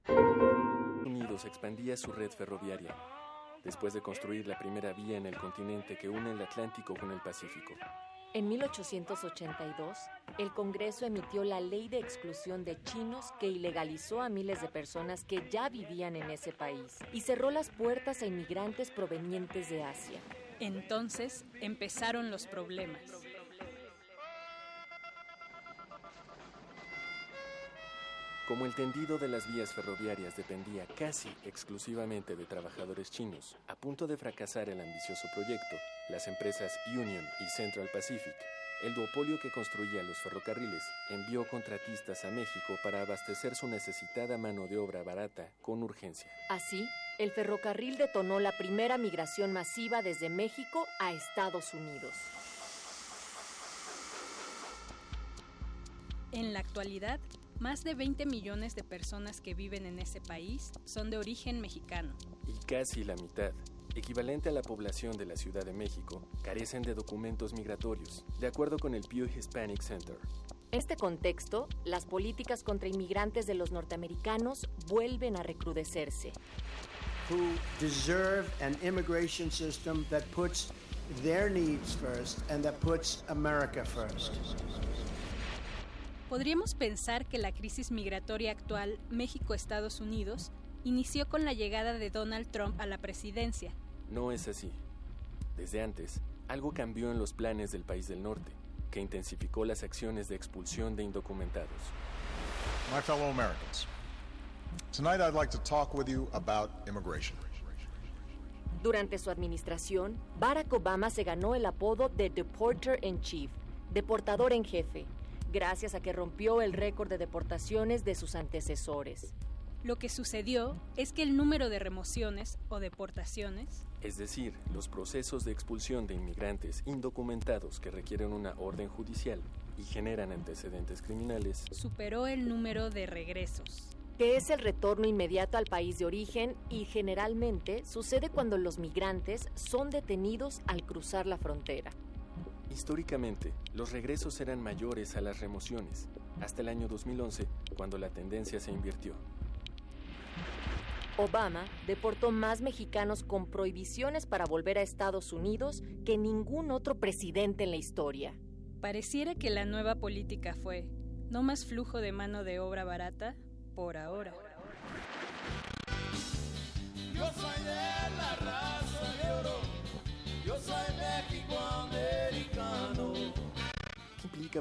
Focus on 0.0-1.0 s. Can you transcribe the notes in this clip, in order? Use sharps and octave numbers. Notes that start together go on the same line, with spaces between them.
C5
A#4
C5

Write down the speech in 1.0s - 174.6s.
Unidos expandía su red ferroviaria, después de construir la primera vía en el continente que une el Atlántico con el Pacífico. En 1882, el Congreso emitió la ley de exclusión de chinos que ilegalizó a miles de personas que ya vivían en ese país y cerró las puertas a inmigrantes provenientes de Asia. Entonces empezaron los problemas. Como el tendido de las vías ferroviarias dependía casi exclusivamente de trabajadores chinos, a punto de fracasar el ambicioso proyecto, las empresas Union y Central Pacific, el duopolio que construía los ferrocarriles, envió contratistas a México para abastecer su necesitada mano de obra barata con urgencia. Así, el ferrocarril detonó la primera migración masiva desde México a Estados Unidos. En la actualidad, más de 20 millones de personas que viven en ese país son de origen mexicano. Y casi la mitad, equivalente a la población de la Ciudad de México, carecen de documentos migratorios, de acuerdo con el Pew Hispanic Center. Este contexto, las políticas contra inmigrantes de los norteamericanos vuelven a recrudecerse. Who deserve an immigration system that puts their needs first and that puts America first. Podríamos pensar que la crisis migratoria actual México-Estados Unidos inició con la llegada de Donald Trump a la presidencia. No es así. Desde antes, algo cambió en los planes del país del norte, que intensificó las acciones de expulsión de indocumentados. My fellow Americans, tonight I'd like to talk with you about immigration. Durante su administración, Barack Obama se ganó el apodo de Deporter in Chief, deportador en jefe, gracias a que rompió el récord de deportaciones de sus antecesores. Lo que sucedió es que el número de remociones o deportaciones, Es decir, los procesos de expulsión de inmigrantes indocumentados que requieren una orden judicial y generan antecedentes criminales, superó el número de regresos. que es el retorno inmediato al país de origen y generalmente sucede cuando los migrantes son detenidos al cruzar la frontera. Históricamente, los regresos eran mayores a las remociones, hasta el año 2011, cuando la tendencia se invirtió. Obama deportó más mexicanos con prohibiciones para volver a Estados Unidos que ningún otro presidente en la historia. Pareciera que la nueva política fue no más flujo de mano de obra barata por ahora. Yo soy de la raza de oro, yo soy implica